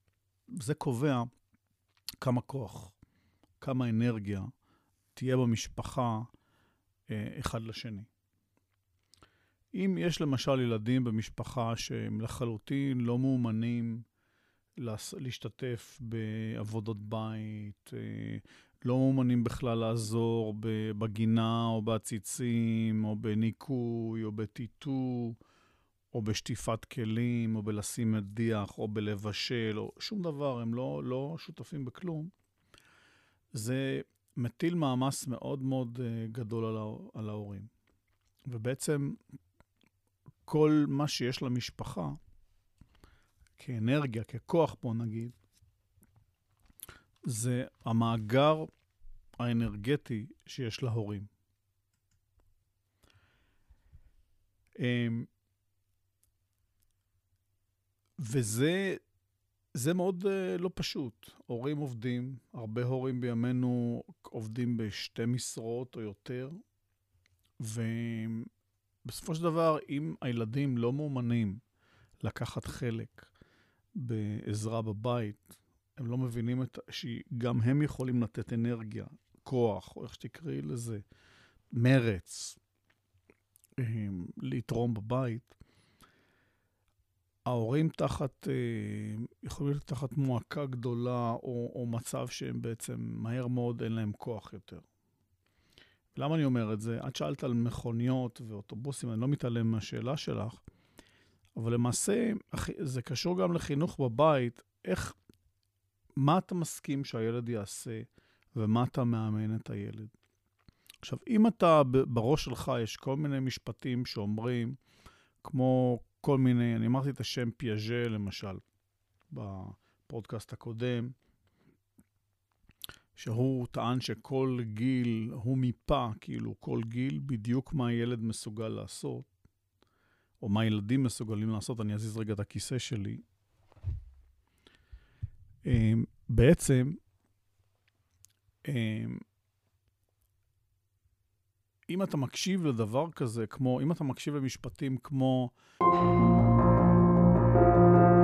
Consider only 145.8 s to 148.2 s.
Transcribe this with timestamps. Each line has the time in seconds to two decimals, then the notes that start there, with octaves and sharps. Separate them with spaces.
145.81 F3 C6
146.00 A#1
146.19 A#2
146.38 A#1
146.58 A#1
146.77 A#1
146.97 A#1
147.17 A#1
147.35 A#1
147.55 F3
147.74 A#1
147.94 F3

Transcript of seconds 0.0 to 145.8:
זה קובע כמה כוח, כמה אנרגיה תהיה במשפחה אחד לשני. אם יש למשל ילדים במשפחה שהם לחלוטין לא מאומנים להשתתף בעבודות בית, אה, לא מאומנים בכלל לעזור בגינה או בעציצים, או בניקוי, או בטיטור, או בשטיפת כלים, או בלשים מדיח, או בלבשל, או שום דבר, הם לא, לא שותפים בכלום. זה מטיל מאמץ מאוד מאוד אה, גדול על ההורים. ובעצם כל מה שיש למשפחה, כאנרגיה, ככוח, בוא נגיד, זה המאגר האנרגטי שיש להורים. אמ, וזה זה מאוד uh, לא פשוט. הורים עובדים, הרבה הורים בימינו עובדים בשתי משרות או יותר, ובסופו של דבר, אם הילדים לא מאומנים לקחת חלק בעזרה בבית, הם לא מבינים את, שגם הם יכולים לתת אנרגיה, כוח, או איך שתקראי לזה, מרץ, לתרום בבית. ההורים תחת, יכולים להיות תחת מועקה גדולה, או, או מצב שהם בעצם מהר מאוד אין להם כוח יותר. למה אני אומר את זה? את שאלת על מכוניות ואוטובוסים, אני לא מתעלם מהשאלה שלך, אבל למעשה זה קשור גם לחינוך בבית, איך, מה אתה מסכים שהילד יעשה ומה אתה מאמן את הילד. עכשיו, אם אתה, בראש שלך יש כל מיני משפטים שאומרים, כמו כל מיני, אני אמרתי את השם פיאז'ה, למשל, בפודקאסט הקודם, שהוא טען שכל גיל, הוא מיפה, כאילו, כל גיל, בדיוק מה הילד מסוגל לעשות, או מה ילדים מסוגלים לעשות, אני אזיז רגע את הכיסא שלי. אמ, בעצם, אמ, אם אתה מקשיב לדבר כזה, כמו, אם אתה מקשיב למשפטים כמו,